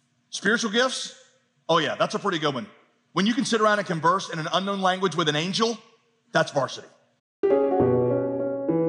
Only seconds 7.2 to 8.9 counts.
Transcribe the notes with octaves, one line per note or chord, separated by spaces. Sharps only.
G4
C#4 G#4
F#4
B2 G4
C#4
C#4
E3